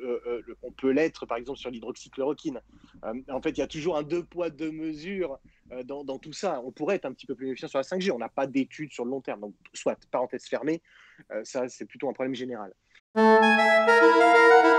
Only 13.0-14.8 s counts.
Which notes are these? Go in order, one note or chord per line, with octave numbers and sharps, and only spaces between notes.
A3
G#5
E5
A#4
E4
F5
A#4
F#5
E4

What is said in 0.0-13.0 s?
euh, euh, on peut l'être, par exemple, sur l'hydroxychloroquine. En fait, il y a toujours un deux poids, deux mesures dans, dans tout ça. On pourrait être un petit peu plus méfiant sur la 5G. On n'a pas d'études sur le long terme. Donc, soit, parenthèse fermée, ça, c'est plutôt un problème général.